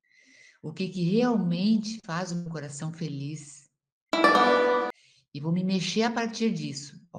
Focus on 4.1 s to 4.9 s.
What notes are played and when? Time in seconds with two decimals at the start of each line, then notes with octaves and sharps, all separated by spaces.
4.13 E4
4.24 D5
4.35 B3